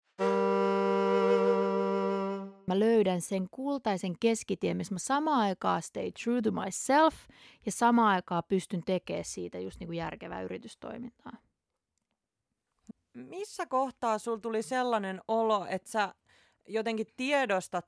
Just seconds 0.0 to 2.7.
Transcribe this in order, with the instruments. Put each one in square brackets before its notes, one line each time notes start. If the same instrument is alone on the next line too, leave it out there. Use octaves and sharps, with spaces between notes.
[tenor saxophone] G3 [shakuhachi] A#4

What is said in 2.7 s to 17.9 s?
mä löydän sen kultaisen keskitien, missä mä samaan aikaan stay true to myself ja samaan aikaan pystyn tekemään siitä just niin kuin järkevää yritystoimintaa missä kohtaa sul tuli sellainen olo, että sä jotenkin tiedostat